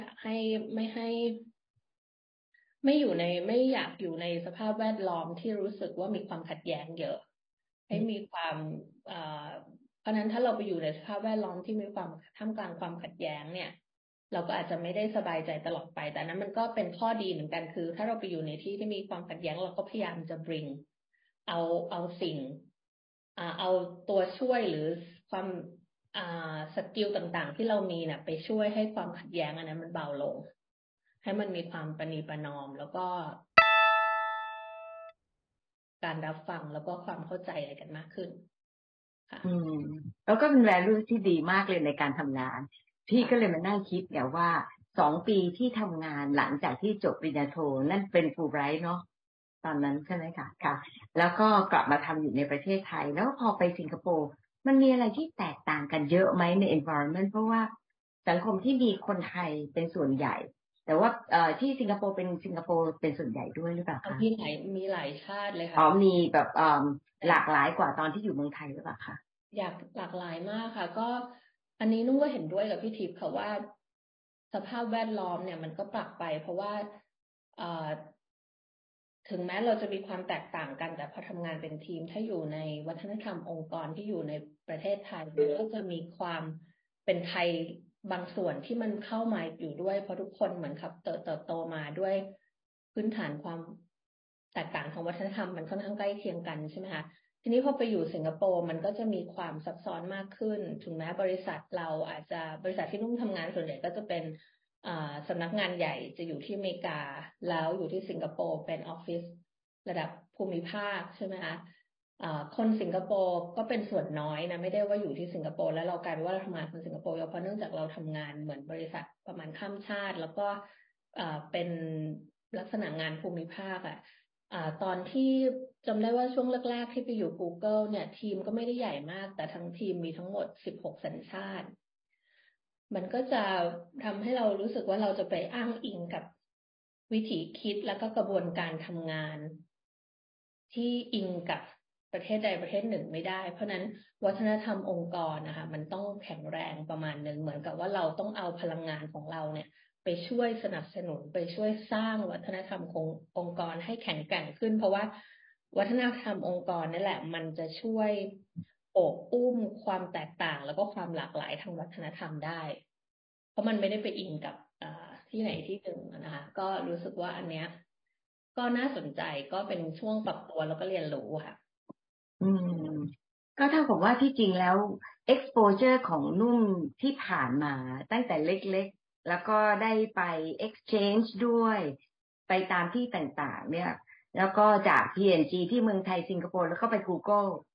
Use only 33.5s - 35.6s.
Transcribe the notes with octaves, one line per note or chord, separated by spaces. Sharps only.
E5 A5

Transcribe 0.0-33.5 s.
ให้ไม่ให้ไม่อยู่ในไม่อยากอยู่ในสภาพแวดล้อมที่รู้สึกว่ามีความขัดแย้งเยอะให้มีความเพราะนั้นถ้าเราไปอยู่ในสภาพแวดล้อมที่มีความท่ามกลางความขัดแย้งเนี่ย เราก็อาจจะไม่ได้สบายใจตลอดไป แต่นั้นมันก็เป็นข้อดีเหมือนกันคือ ถ้าเราไปอยู่ในที่ที่มีความขัดแย้งเราก็พยายามจะ bring เอาเอาสิ่งเอาตัวช่วยหรือความสกิลต่างๆ ที่เรามีเนี่ยไปช่วยให้ความขัดแย้งอันนั้นมันเบาลงให้มันมีความประนีประนอม แล้วก็